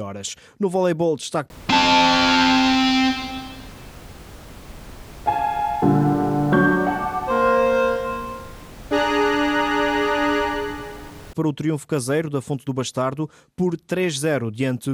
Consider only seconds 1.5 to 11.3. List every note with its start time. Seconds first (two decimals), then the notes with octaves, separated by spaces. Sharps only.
1.70 C4 A5
5.26 F5 G#5 A5
5.82 A#2 D3 G3
6.52 F#3 D4 C#6 G6
6.87 F#5 A5 D6
7.28 A#3 C5
8.91 D4 G#4 A#5 F#6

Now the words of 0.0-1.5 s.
horas. No voleibol, destaque